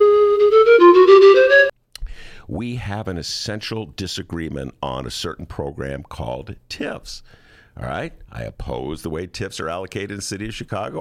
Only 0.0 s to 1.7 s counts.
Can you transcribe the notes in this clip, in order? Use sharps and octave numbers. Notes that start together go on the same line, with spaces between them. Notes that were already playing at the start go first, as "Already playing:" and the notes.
Already playing: G#4
G#4
A4
A#4
F4
F#4
G4
G4
C5
C#5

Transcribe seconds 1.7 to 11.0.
We have an essential disagreement on a certain program called TIFs. All right. I oppose the way TIFs are allocated in the city of Chicago.